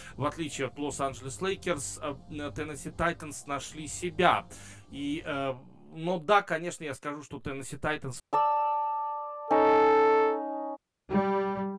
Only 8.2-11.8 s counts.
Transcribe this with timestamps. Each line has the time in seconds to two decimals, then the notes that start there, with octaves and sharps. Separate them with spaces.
8.33 D5 A5 E6
9.50 C#4 D#4 A4
11.10 G3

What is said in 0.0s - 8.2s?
в отличие от Лос-Анджелес Лейкерс, Теннесси Тайтанс нашли себя. И э, но да, конечно, я скажу, что Теннесси Тайтанс